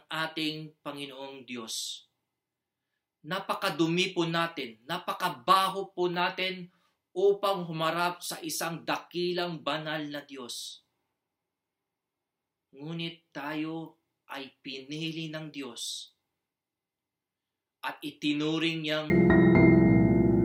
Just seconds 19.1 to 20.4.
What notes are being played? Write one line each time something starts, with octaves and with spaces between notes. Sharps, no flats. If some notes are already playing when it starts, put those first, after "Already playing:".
Already playing: C2 F3 G#3 A#6 C7
C2 A#6
C2 C7
A#2
F3